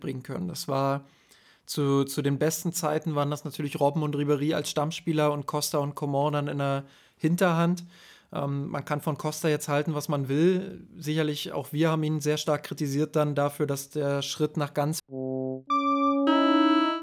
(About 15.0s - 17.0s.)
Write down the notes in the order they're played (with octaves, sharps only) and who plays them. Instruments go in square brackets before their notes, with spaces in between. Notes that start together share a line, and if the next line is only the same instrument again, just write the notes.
[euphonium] C3
[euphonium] C#4 [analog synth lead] D6
[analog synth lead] D#4 [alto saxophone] E4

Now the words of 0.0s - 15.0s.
bringen können. Das war zu, zu den besten Zeiten waren das natürlich Robben und Ribery als Stammspieler und Costa und Coman dann in der Hinterhand. Ähm, man kann von Costa jetzt halten, was man will. Sicherlich auch wir haben ihn sehr stark kritisiert dann dafür, dass der Schritt nach ganz